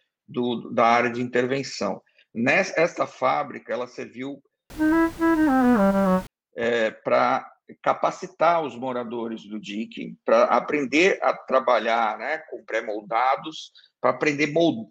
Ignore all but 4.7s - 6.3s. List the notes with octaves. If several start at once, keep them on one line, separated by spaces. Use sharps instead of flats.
D#4
E4
E4
D#4
C4
B3
G3
G3
F#3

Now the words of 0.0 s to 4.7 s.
do, da área de intervenção. Nessa fábrica, ela serviu